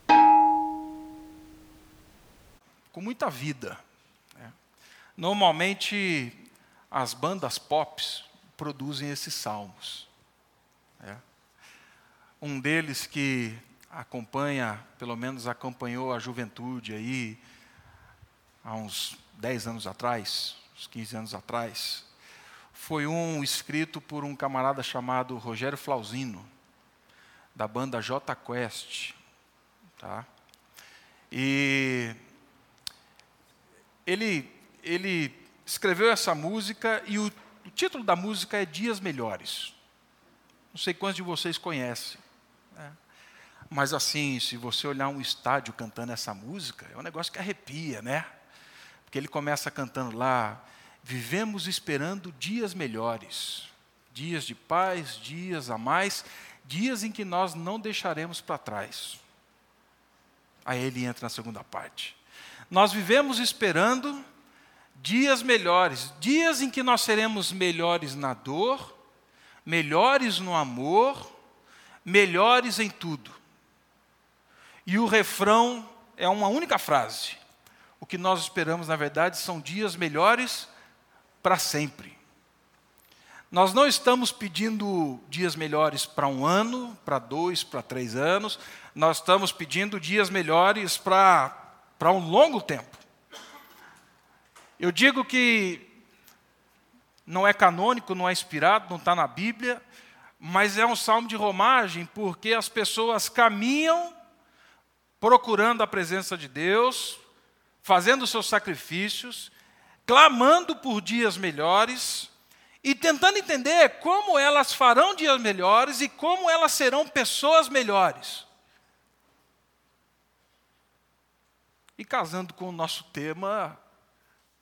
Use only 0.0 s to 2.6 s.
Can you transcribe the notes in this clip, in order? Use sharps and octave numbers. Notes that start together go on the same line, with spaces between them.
D#4 G#5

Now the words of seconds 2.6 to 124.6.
com muita vida. Né? Normalmente, as bandas pop produzem esses salmos. É. Um deles que acompanha, pelo menos acompanhou a juventude aí, há uns 10 anos atrás, uns 15 anos atrás, foi um escrito por um camarada chamado Rogério Flauzino, da banda J Quest. Tá? E ele, ele escreveu essa música e o o título da música é Dias Melhores. Não sei quantos de vocês conhecem. Né? Mas assim, se você olhar um estádio cantando essa música, é um negócio que arrepia, né? Porque ele começa cantando lá, vivemos esperando dias melhores, dias de paz, dias a mais, dias em que nós não deixaremos para trás. Aí ele entra na segunda parte. Nós vivemos esperando dias melhores, dias em que nós seremos melhores na dor, melhores no amor, melhores em tudo. E o refrão é uma única frase. O que nós esperamos, na verdade, são dias melhores para sempre. Nós não estamos pedindo dias melhores para um ano, para dois, para três anos, nós estamos pedindo dias melhores para, um longo tempo. Eu digo que não é canônico, não é inspirado, não está na Bíblia, mas é um salmo de romagem porque as pessoas caminham procurando a presença de Deus, fazendo seus sacrifícios, clamando por dias melhores e tentando entender como elas farão dias melhores e como elas serão pessoas melhores. E casando com o nosso tema,